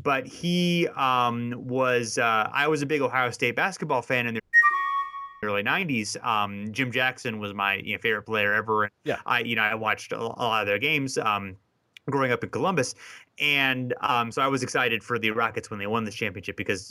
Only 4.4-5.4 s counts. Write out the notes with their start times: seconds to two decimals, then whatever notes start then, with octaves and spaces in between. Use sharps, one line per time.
4.54 A#6
4.63 D6
4.72 C#6